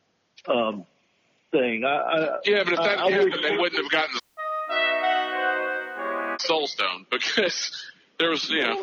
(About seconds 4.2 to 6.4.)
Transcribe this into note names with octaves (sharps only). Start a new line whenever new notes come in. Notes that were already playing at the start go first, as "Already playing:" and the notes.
D#5
B3 D#4 F#4 E5
F#5
C5
G#3 B3 E4 G4 C#5